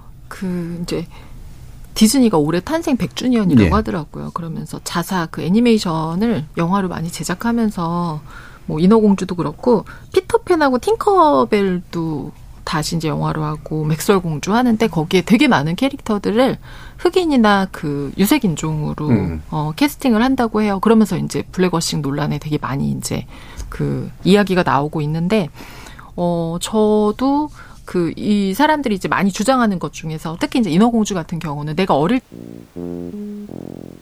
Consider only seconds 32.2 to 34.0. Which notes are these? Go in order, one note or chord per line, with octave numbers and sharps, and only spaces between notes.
A#1
F2
G#3
F1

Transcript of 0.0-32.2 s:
그 이제 디즈니가 올해 탄생 100주년이라고 네. 하더라고요. 그러면서 자사 그 애니메이션을 영화로 많이 제작하면서 뭐 인어공주도 그렇고 피터팬하고 팅커벨도 다시 이제 영화로 하고 맥설 공주 하는데 거기에 되게 많은 캐릭터들을 흑인이나 그 유색 인종으로 음. 어 캐스팅을 한다고 해요. 그러면서 이제 블랙워싱 논란에 되게 많이 이제 그 이야기가 나오고 있는데 어 저도 그 이 사람들이 이제 많이 주장하는 것 중에서 특히 이제 인어공주 같은 경우는 내가 어릴